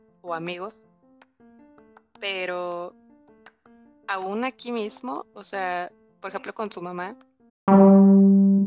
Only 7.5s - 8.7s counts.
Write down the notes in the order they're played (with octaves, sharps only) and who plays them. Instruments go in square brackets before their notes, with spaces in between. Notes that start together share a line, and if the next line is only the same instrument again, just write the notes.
[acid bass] G3